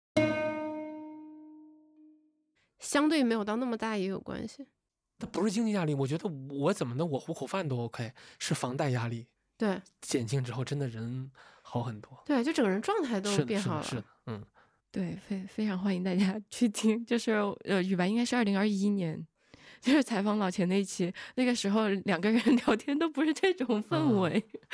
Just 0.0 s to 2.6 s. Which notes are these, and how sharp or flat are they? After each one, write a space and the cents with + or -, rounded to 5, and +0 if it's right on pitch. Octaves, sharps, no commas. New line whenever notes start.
D#4 -20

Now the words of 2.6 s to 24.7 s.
相对没有到那么大也有关系。它不是经济压力，我觉得我怎么的，我糊口饭都 OK，是房贷压力对减轻之后，真的人 好很多。对，就整个人状态都，变好了。是嗯，对，非非常欢迎大家去听，就是呃，雨白应该是二零二一年，就是采访老钱那一期，那个时候两个人聊天都不是这种氛围，